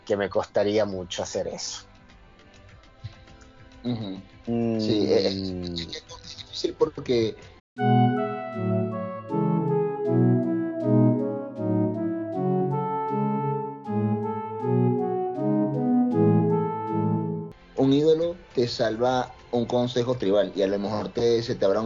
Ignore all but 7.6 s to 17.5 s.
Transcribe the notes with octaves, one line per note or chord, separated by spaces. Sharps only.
B2 G#3 F#5
E5
A2 F#3
C#5
C#3 E3 G#3 A4
G#4
B2 F#3 E4
E4
B2 G#3 D#4
C#4
A2 F#3 D#4
E4
C#3 F#3 F#4
A4
C#3 G#3
A2 G#3 G#4
A4
B2 F#3 G#4
F#4
C#3 G#3 D#4
B3
A2 E3 G#3 G#4
A4
A2 E3 G#3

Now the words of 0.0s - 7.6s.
me costaría mucho hacer eso. Mm. Sí, es, difícil porque